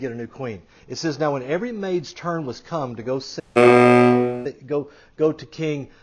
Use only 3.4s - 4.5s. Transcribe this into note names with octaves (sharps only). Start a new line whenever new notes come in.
B2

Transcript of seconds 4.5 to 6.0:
go go to King